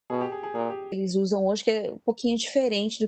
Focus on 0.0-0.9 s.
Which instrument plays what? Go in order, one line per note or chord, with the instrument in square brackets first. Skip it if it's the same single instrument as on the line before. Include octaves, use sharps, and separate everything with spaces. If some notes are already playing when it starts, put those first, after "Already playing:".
[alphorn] B2 [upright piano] G#4
[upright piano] G4
G#4
G#4
[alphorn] A#2 [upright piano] G#4
[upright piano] G4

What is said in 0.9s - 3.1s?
eles usam hoje, que é um pouquinho diferente do